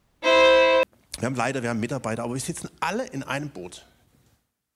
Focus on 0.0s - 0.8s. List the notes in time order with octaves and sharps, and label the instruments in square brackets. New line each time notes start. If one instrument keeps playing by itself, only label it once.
[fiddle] E4 C5